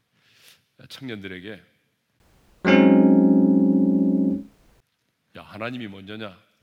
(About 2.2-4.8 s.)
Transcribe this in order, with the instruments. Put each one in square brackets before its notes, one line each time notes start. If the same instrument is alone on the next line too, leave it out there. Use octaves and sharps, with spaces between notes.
[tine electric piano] F#3 G#3 C4 C#4 D#4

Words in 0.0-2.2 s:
청년들에게